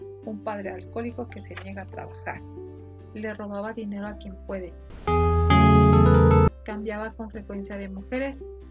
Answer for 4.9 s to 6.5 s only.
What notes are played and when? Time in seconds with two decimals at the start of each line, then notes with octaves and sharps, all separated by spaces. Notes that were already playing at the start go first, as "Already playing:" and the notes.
5.07 E2 G#4
5.50 C#3 F#3 A3 G#4
5.93 E2 A4
6.06 B4
6.14 A#4
6.31 A4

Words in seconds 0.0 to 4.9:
un padre alcohólico que se niega a trabajar, le robaba dinero a quien puede,